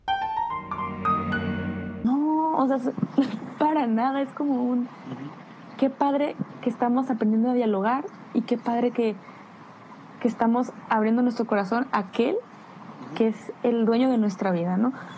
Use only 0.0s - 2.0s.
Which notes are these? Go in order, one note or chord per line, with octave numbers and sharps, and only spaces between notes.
G5
A5
A#5
F#2 D#3 G3 A#3 C6
D6
C6
D#6
F#6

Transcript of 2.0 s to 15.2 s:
No, o sea, para nada, es como un. Qué padre que estamos aprendiendo a dialogar y qué padre que, que estamos abriendo nuestro corazón a aquel que es el dueño de nuestra vida, ¿no?